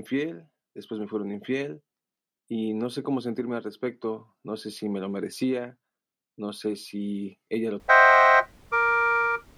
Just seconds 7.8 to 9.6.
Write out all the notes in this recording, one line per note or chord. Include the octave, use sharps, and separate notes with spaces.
C5 D#5 E5 F#5 G5
A#4 D6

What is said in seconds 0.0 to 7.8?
infiel, después me fueron infiel y no sé cómo sentirme al respecto, no sé si me lo merecía, no sé si ella lo